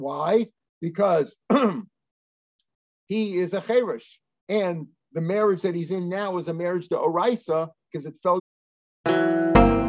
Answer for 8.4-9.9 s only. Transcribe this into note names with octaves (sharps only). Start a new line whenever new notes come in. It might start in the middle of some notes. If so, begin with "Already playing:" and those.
E3 F#3
G1 A#3 C4